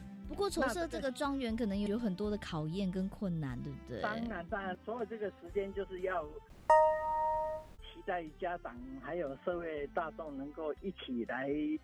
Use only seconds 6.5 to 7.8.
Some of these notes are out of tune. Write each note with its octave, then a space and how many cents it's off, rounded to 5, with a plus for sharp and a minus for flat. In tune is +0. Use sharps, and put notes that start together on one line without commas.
D#5 +0 A#5 +0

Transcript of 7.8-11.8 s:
期待家长还有社会大众能够一起来